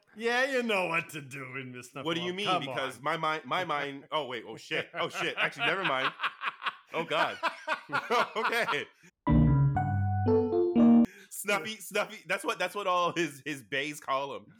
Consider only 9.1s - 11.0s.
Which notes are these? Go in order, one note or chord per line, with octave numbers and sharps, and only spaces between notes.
B1 B2 D#3 A#3 D4 B5
C#3
G2 F#5
B3 A4
F4
A#3 D#4 D5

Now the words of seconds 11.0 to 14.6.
Snuffy, Snuffy. That's what that's what all his his bays call him.